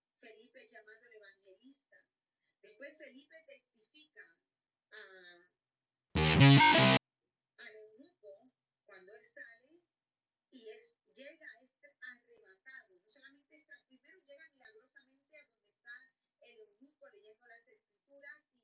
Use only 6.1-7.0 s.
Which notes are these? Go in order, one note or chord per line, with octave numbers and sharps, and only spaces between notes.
D#2
C#3
D4 A#5
C3 E4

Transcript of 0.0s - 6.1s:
Felipe es llamado el evangelista. Después Felipe testifica a,